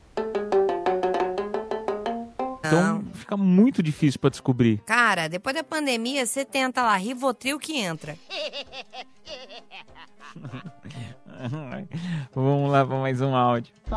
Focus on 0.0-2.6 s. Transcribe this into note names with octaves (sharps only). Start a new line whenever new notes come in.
A3
G#3
G3
F3
F#3
F#3
F3
F#3
G#3
A3
A3
G#3
A#3
C4